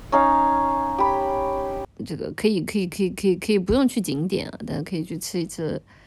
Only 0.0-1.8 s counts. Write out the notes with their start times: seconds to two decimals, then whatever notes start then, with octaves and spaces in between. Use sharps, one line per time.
0.12 C#4 D#4 F5
0.99 G4 B5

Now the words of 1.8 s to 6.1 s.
这个可以，可以，可以，可以，可以不用去景点啊，但是可以去吃一吃，